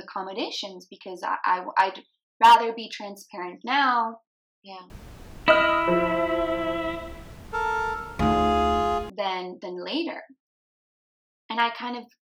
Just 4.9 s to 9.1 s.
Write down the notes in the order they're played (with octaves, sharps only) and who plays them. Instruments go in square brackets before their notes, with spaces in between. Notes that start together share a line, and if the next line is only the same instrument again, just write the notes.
[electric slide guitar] E4 [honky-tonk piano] D#5 F6
[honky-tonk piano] F3
[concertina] A4 A#4
[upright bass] D2 D#4 [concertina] F4 G#4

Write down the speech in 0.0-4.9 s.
accommodations because I, I I'd rather be transparent now Yeah.